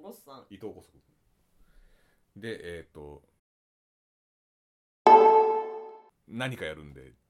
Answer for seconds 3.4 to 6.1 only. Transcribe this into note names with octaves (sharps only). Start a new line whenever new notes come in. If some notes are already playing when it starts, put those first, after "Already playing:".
A4